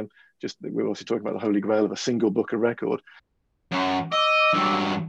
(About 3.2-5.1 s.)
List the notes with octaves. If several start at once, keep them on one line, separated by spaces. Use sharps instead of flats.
F#2
D#5 D6 E6
G2 F#3